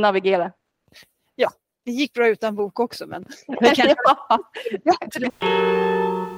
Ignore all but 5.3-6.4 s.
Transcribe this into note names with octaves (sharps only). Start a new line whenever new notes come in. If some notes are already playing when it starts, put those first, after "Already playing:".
F#3 G4 A4 A#4 A5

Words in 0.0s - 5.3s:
navigera. Det gick bra utan bok också men det kanske bättre